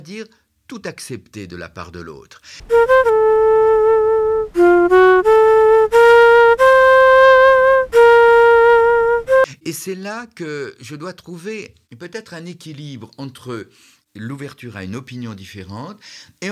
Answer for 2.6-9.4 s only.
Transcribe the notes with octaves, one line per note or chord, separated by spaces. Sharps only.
A#4
C5
A#4
A4
F4
F#4
A4
A#4
C5
A#4
C5